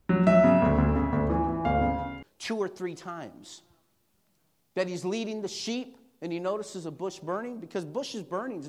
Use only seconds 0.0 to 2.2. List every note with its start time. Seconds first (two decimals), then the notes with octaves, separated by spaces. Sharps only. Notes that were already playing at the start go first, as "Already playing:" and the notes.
0.09 F#3
0.27 F#3 E5
0.44 C#3
0.62 D2
0.78 D2
0.95 C#3
1.12 D2
1.30 E3
1.47 E3
1.65 D2 F5
1.81 C#3